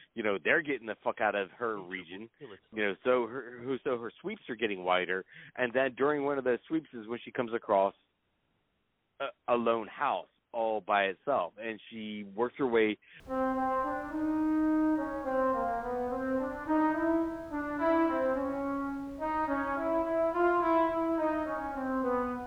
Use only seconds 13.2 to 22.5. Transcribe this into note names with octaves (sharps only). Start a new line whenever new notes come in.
C4
C4
D4
D#4
C#4
C4
A#3
B3
C4
D4
D#4
E4
D4
E4
C4
C#4
D#4
C#4
E4
E4
F4
E4
E4
D#4
C#4
C4
B3